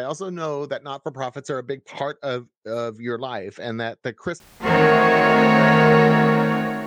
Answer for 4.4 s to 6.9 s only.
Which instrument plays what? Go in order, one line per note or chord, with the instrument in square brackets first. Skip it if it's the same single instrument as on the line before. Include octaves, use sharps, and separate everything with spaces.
[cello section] D#3 A3 C4 F#4 A#4 C#5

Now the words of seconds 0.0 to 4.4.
I also know that not for profits are a big part of, of your life and that the Chris